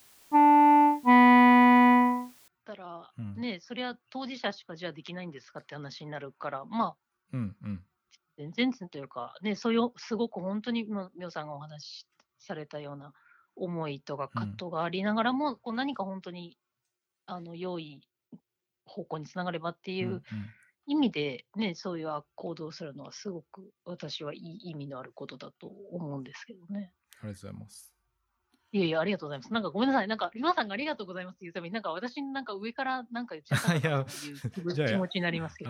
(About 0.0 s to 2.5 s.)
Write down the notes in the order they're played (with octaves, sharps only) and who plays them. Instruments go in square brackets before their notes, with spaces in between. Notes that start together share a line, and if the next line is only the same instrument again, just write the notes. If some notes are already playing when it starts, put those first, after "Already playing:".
[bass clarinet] D4
B3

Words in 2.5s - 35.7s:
たら、うんねえ、それは当事者しかじゃあできないんですかって話になるから、まあ、うんうん全然というか、ね、そういうすごく本当に今、みょうさんがお話しされたような思いとか葛藤がありながらも、こう何か本当にあの良い方向につながればっていうんううん意味で、ね、そういう行動をするのはすごく私はいい意味のあることだと思うんですけどね。ありがとうございます。いやいや、ありがとうございます。なんかごめんなさい。なんか、皆さんがありがとうございますって言うために、なんか私になんか上からなんか言っちゃったっていう気持ちになりますけど、。